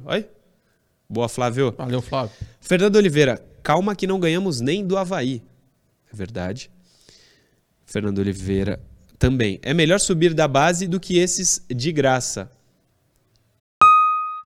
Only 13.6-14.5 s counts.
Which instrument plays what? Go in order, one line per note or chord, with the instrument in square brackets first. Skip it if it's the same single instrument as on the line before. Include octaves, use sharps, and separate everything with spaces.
[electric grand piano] D#6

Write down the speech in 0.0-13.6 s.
Oi. Boa, Flávio. Valeu, Flávio. Fernando Oliveira, calma que não ganhamos nem do Havaí. É verdade. Fernando Oliveira também. É melhor subir da base do que esses de graça.